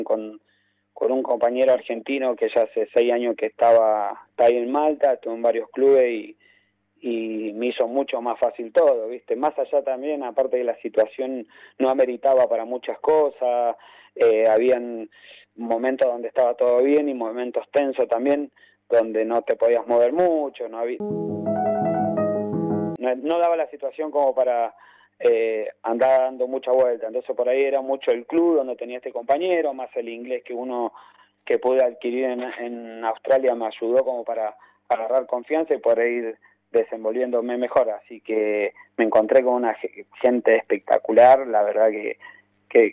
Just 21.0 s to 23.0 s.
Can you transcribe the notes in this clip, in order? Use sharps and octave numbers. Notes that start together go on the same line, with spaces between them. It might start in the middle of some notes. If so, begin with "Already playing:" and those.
Already playing: G#3
E3
G#2
G#2 E5
F#5
G#3 E5
F#5
E3 E5
F#5
G#2 E5
G#2 D#5
G#3
E3
G#2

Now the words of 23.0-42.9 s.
no, no daba la situación como para eh, andar dando mucha vuelta. Entonces por ahí era mucho el club donde tenía este compañero, más el inglés que uno que pude adquirir en, en Australia me ayudó como para agarrar confianza y poder ir desenvolviéndome mejor. Así que me encontré con una ge- gente espectacular, la verdad que, que,